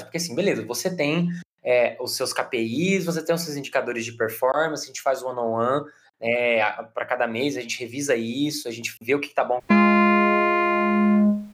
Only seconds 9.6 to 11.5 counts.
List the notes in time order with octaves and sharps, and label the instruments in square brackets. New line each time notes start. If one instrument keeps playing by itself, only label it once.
[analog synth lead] G#3 [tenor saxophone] F4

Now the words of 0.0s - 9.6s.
Porque, assim, beleza, você tem é, os seus KPIs, você tem os seus indicadores de performance, a gente faz one-on-one. -on -one é, para cada mês a gente revisa isso, a gente vê o que está bom, o